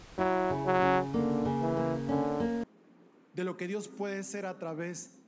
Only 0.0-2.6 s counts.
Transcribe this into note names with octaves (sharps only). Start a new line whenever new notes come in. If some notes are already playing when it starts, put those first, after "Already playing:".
F#3 E4
C#3
F#3
C#3
D3 A#3
C#3
E3
A#3
D3 C#4
A#3